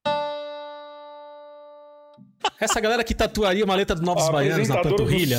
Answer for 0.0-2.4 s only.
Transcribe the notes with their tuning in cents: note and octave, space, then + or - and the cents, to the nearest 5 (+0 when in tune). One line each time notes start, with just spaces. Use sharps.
D4 +0 A5 +0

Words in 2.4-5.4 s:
Essa galera que tatuaria uma letra do Novos A Baianos na apresentadora do panturrilha.